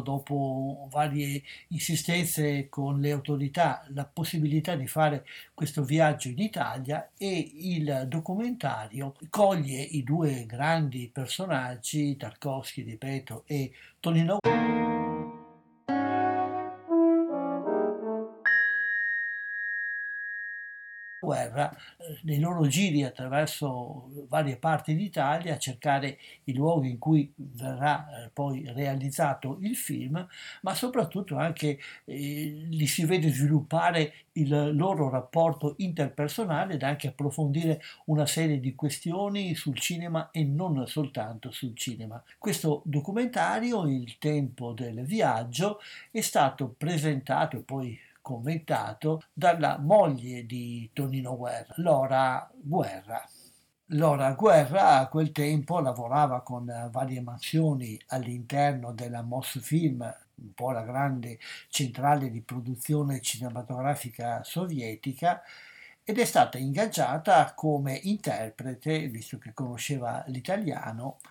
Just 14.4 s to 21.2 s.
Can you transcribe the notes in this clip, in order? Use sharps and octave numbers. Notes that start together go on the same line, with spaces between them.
E2 D#3 A#3
G#2 C#4 D#4 F#4 F#5
E4
F3 C#4 D5
G3 A#3 D#4 E4 G4 G#4
A3
G#6 A#6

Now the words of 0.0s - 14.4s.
dopo varie insistenze con le autorità la possibilità di fare questo viaggio in Italia e il documentario coglie i due grandi personaggi, Tarkovsky, ripeto, e Tonino